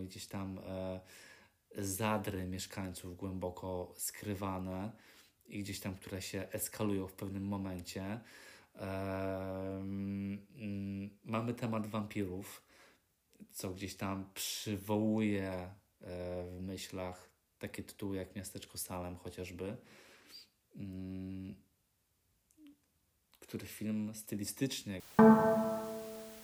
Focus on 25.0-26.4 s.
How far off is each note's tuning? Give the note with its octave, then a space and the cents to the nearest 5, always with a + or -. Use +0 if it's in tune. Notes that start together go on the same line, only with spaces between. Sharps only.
A3 +5